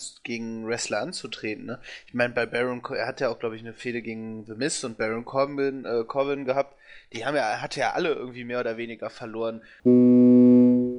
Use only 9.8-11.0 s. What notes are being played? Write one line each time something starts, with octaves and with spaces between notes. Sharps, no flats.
B2